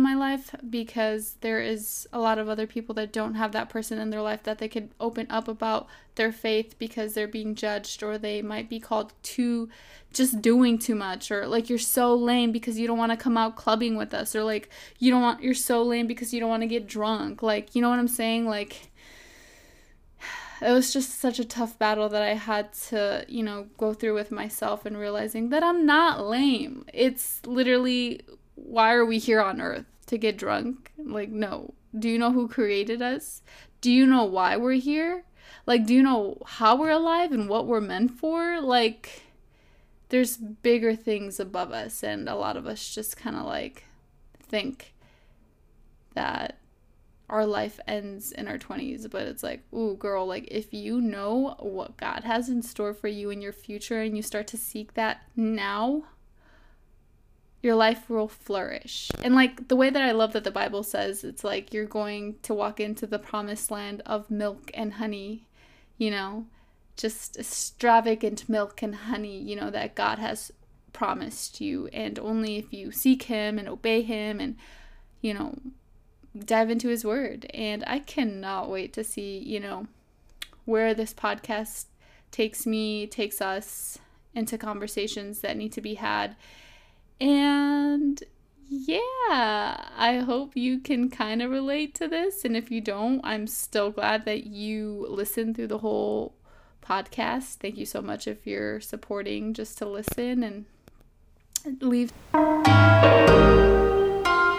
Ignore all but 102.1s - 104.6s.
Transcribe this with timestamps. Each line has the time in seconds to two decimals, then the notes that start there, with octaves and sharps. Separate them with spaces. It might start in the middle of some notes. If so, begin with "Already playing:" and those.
102.34 D#4 E5
102.65 G#2 C#4 E4 G5
103.03 D#4 A#4 C#5 D5
103.27 A1 G#3 G4 A#4 D#6 G6
104.25 F4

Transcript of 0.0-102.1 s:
my life because there is a lot of other people that don't have that person in their life that they could open up about their faith because they're being judged or they might be called too just doing too much or like you're so lame because you don't want to come out clubbing with us or like you don't want you're so lame because you don't want to get drunk. Like, you know what I'm saying? Like, it was just such a tough battle that I had to, you know, go through with myself and realizing that I'm not lame. It's literally why are we here on earth? To get drunk? Like, no. Do you know who created us? Do you know why we're here? Like, do you know how we're alive and what we're meant for? Like, there's bigger things above us, and a lot of us just kind of like think that our life ends in our 20s, but it's like, ooh, girl, like if you know what God has in store for you in your future and you start to seek that now, your life will flourish. And like the way that I love that the Bible says, it's like you're going to walk into the promised land of milk and honey, you know, just extravagant milk and honey, you know, that God has promised you. And only if you seek Him and obey Him and, you know, dive into his word. And I cannot wait to see, you know, where this podcast takes me, takes us into conversations that need to be had. And yeah, I hope you can kind of relate to this. And if you don't, I'm still glad that you listened through the whole podcast. Thank you so much if you're supporting just to listen and leave